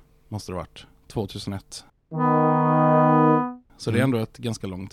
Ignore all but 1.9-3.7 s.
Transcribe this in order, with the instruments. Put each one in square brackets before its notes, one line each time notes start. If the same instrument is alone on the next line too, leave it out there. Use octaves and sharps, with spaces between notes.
[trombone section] D#3 [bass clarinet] B3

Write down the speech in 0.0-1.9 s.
Måste det varit. 2001.